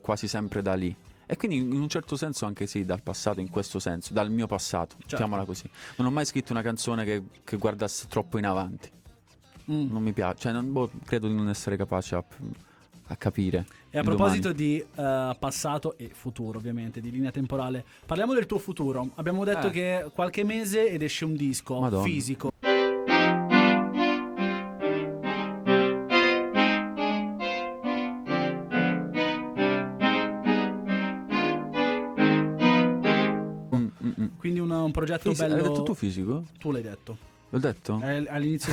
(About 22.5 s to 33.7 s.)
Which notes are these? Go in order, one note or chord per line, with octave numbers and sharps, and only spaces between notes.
C4 G4 B4 D5
F3 C4 D#4 G4
G3 B3 D4 F4 B4
B3 D4 F4
G3 C4 F4
D#3 G3 D4
G3 C4 D#4 G#4
C3 G3 C4
B3 F4 C5 D#5
G#3 C4 D#4
G#3 D4 G#4
B3 F4 C5
B3 D4 F4
D3 F3 C4 G4 D5
D3 F3 G#3 B3
B3 D#4 B4
C3 G3 D4
G#3 C4 D#4
G3 B3 D#4 G#4
G3 C4 D#4
D#3 G#3 B3 D4 F4
B3 D4 G#4 B4
D#3 G#3 C4 D#4
F3 B3 D#4 B4
D#3 G#3 C4 G4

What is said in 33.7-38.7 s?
Mm, mm, mm. Quindi un, un progetto Fisi- bello. Hai detto tu fisico? Tu l'hai detto. L'ho detto? Eh, all'inizio